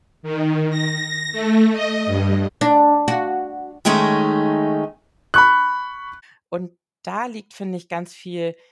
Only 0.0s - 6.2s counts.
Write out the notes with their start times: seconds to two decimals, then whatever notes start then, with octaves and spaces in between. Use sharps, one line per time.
0.23 D#3
0.70 A#6
1.32 A3
1.72 D#5
2.06 G2
2.61 D4
3.08 F#4
3.85 D#3 G#3 A3 C#4 D#4
5.34 B5 C#6 F#6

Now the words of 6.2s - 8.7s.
Und da liegt, finde ich, ganz viel